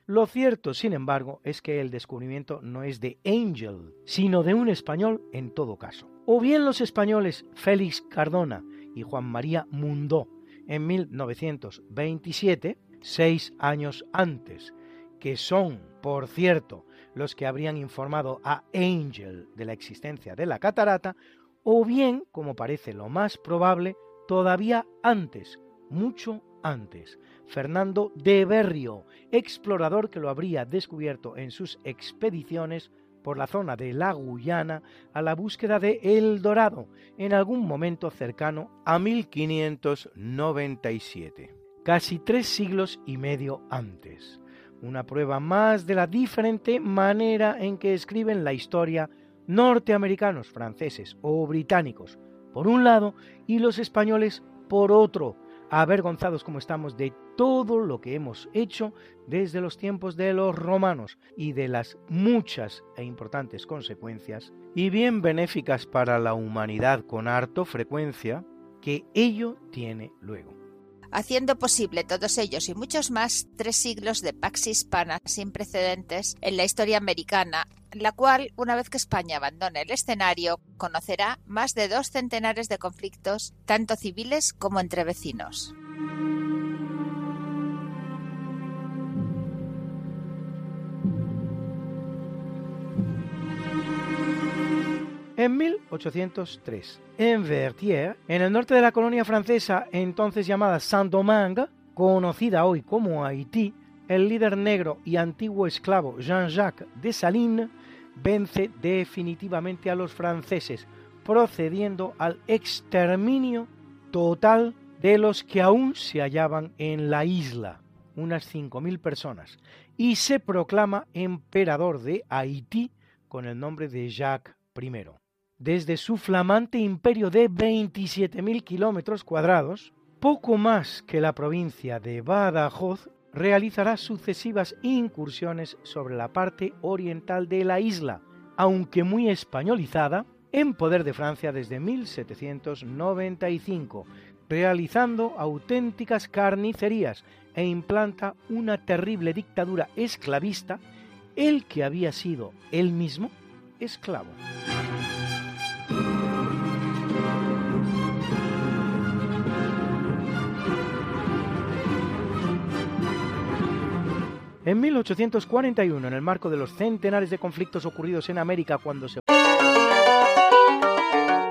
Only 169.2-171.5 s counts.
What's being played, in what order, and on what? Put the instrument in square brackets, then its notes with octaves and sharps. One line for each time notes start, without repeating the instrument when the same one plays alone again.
[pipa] D4 [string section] C#5
[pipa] E3
[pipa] C#3 [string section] C#5
[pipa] A#3
[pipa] G3 [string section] D5
[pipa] B3
[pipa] G3 [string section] C#5
[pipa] F#4
[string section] G4 [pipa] B4
[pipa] C#4
[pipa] G3 [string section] A#4
[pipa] E4
D3
F#3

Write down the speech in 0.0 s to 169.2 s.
Lo cierto, sin embargo, es que el descubrimiento no es de Angel, sino de un español en todo caso. O bien los españoles Félix Cardona y Juan María Mundó en 1927, seis años antes, que son, por cierto, los que habrían informado a Angel de la existencia de la catarata, o bien, como parece lo más probable, todavía antes, mucho antes, Fernando de Berrio, explorador que lo habría descubierto en sus expediciones por la zona de la Guyana a la búsqueda de El Dorado en algún momento cercano a 1597, casi tres siglos y medio antes. Una prueba más de la diferente manera en que escriben la historia norteamericanos, franceses o británicos, por un lado, y los españoles por otro, avergonzados como estamos de todo lo que hemos hecho desde los tiempos de los romanos y de las muchas e importantes consecuencias, y bien benéficas para la humanidad con harto frecuencia, que ello tiene luego haciendo posible todos ellos y muchos más tres siglos de pax hispana sin precedentes en la historia americana, la cual, una vez que España abandone el escenario, conocerá más de dos centenares de conflictos, tanto civiles como entre vecinos. En 1803, en Vertières, en el norte de la colonia francesa entonces llamada Saint-Domingue, conocida hoy como Haití, el líder negro y antiguo esclavo Jean-Jacques Dessalines vence definitivamente a los franceses, procediendo al exterminio total de los que aún se hallaban en la isla, unas 5.000 personas, y se proclama emperador de Haití con el nombre de Jacques I desde su flamante imperio de 27.000 kilómetros cuadrados, poco más que la provincia de Badajoz realizará sucesivas incursiones sobre la parte oriental de la isla, aunque muy españolizada, en poder de Francia desde 1795, realizando auténticas carnicerías e implanta una terrible dictadura esclavista, el que había sido él mismo esclavo. Thank you. En 1841, en el marco de los centenares de conflictos ocurridos en América cuando se